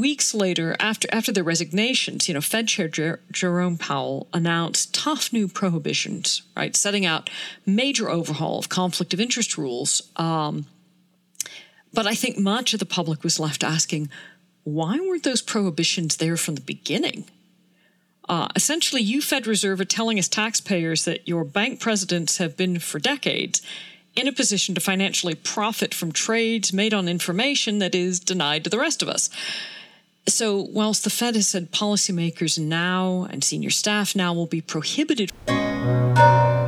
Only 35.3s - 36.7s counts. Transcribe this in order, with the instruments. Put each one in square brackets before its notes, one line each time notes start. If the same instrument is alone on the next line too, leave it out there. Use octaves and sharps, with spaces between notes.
[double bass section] B2 [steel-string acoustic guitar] G#3 C#4 D#5
[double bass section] B2
[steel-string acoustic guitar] F#2 C4 D5 [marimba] A#5 F#6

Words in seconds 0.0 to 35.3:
weeks later, after after their resignations, you know, Fed Chair Jer- Jerome Powell announced tough new prohibitions, right, setting out major overhaul of conflict of interest rules. Um, but I think much of the public was left asking, why weren't those prohibitions there from the beginning? Uh, essentially, you, Fed Reserve, are telling us taxpayers that your bank presidents have been for decades in a position to financially profit from trades made on information that is denied to the rest of us. So, whilst the Fed has said policymakers now and senior staff now will be prohibited